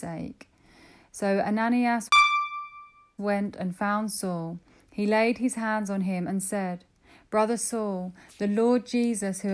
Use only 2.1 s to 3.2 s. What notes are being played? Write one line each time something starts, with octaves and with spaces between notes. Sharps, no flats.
D6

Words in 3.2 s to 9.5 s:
went and found Saul. He laid his hands on him and said, Brother Saul, the Lord Jesus, who